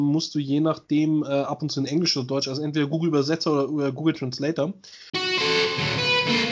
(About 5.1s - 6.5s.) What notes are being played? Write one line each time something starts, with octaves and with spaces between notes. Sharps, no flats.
F#4
A4 C5
D2 F#3
B4
D3 A#3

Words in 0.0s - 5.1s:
musst du je nachdem äh, ab und zu in Englisch oder Deutsch, also entweder Google Übersetzer oder, Google Translator.